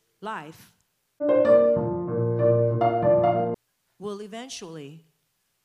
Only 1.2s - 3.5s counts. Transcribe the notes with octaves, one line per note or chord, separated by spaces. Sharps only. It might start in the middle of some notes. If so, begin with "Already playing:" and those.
Already playing: D4
C5
A#3 D5
F3
A#2
A#2 D5
A#2
F5
F3 D5
F5
A#3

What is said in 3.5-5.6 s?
will eventually